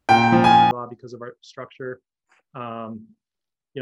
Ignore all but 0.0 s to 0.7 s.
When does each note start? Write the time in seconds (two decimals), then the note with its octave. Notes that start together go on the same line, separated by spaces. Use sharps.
0.09 A#2 G5
0.32 F3
0.44 G#5